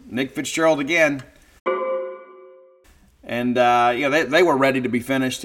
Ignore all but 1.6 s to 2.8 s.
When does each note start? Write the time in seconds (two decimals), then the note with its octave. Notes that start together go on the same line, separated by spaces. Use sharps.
1.66 F4 F#4 G#4 C5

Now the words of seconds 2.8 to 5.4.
And, uh, you know, they, they were ready to be finished.